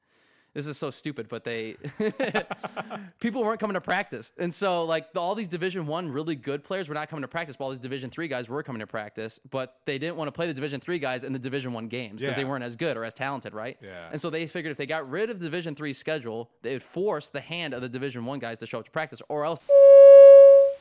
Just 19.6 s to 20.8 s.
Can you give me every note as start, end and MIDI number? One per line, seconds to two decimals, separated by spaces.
19.71 20.70 73